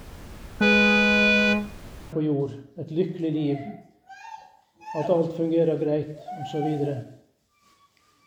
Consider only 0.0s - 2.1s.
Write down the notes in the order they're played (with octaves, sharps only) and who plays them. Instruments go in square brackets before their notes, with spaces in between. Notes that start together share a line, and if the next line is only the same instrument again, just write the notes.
[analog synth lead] G#3 [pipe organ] B4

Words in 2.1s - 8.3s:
på jord, et lykkelig liv, at alt fungerer greit, osv.